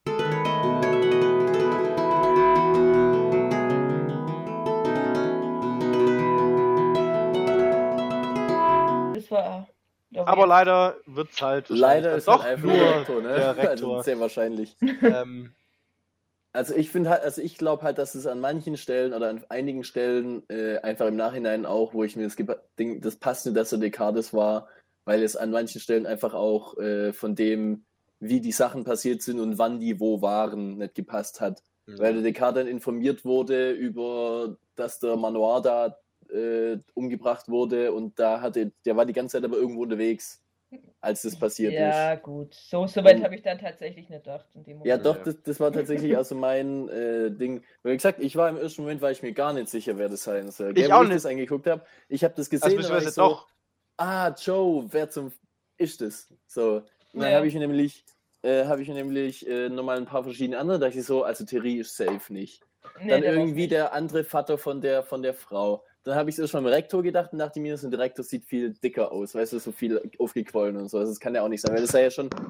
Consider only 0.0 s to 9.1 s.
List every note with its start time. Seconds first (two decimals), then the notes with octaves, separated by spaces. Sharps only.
0.06 G#3 A4
0.19 B4
0.25 D#3
0.32 C#5
0.45 A3 D#5
0.63 B2
0.82 A3 C#5
0.93 E5
1.02 E3 F#5
1.11 D#5
1.21 G#3 B4
1.40 G#3
1.47 G#4
1.54 A4
1.60 B2 B4
1.72 E4
1.79 B2
1.85 D#4
1.97 E3 E4
2.11 F#4
2.16 E3
2.23 E4
2.36 E3 F#4
2.55 E3 F#4
2.74 B3 F#4
2.94 B2
3.13 A3
3.32 F#3
3.51 G#3 G#4
3.70 C#3
3.89 D#3
4.09 B3
4.27 E3
4.47 A3
4.66 A3 A4
4.85 B2 D#4
4.95 C#4
5.04 B3
5.15 C#4
5.23 E3
5.42 B3
5.62 B2
5.81 B3 D#4
5.93 B4
5.99 B2
6.07 B4
6.19 E3
6.38 B3
6.57 E3
6.77 E3
6.95 B2 E5
7.14 A3
7.33 F#3 F#5
7.47 E5
7.54 F#3
7.59 C#5
7.72 B3 C#5
7.92 B3
7.98 E5
8.10 B3 E5
8.23 E5
8.30 B3
8.36 G#4
8.48 F#3 E4
8.68 C#3
8.88 B3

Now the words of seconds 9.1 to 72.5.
Das war. Aber leider wird es halt Leider ist doch halt einfach nur der Rektor, ne? der Also Rektor. sehr wahrscheinlich. ähm, Also ich finde halt, also ich glaube halt, dass es an manchen Stellen oder an einigen Stellen äh, einfach im Nachhinein auch, wo ich mir das Ding, das passt nicht, dass der Descartes war, weil es an manchen Stellen einfach auch äh, von dem, wie die Sachen passiert sind und wann die wo waren, nicht gepasst hat. Weil der Descartes dann informiert wurde über, dass der Manoir da äh, umgebracht wurde und da hatte, der war die ganze Zeit aber irgendwo unterwegs. als das passiert Ja, ist. gut. So, so weit habe ich dann tatsächlich nicht gedacht. In dem Ja, doch, Ja. das, das war tatsächlich also mein äh, Ding. Wie gesagt, ich war im ersten Moment, war ich mir gar nicht sicher, wer das sein soll. Ich Gell, auch wo ich nicht. das angeguckt habe. Ich habe das gesehen Also und ich so, doch. Ah, Joe, wer zum ist das? So. Und dann habe ich nämlich, äh, habe ich nämlich äh, nochmal ein paar verschiedene andere, da dachte ich so, also Terry ist safe nicht. Nee, dann irgendwie nicht. der andere Vater von der, von der Frau. Dann habe ich es erst mal im Rektor gedacht und dachte mir, so ein Direktor sieht viel dicker aus, weißt du, so viel aufgequollen und so. Also das kann ja auch nicht sein, weil das sah ja schon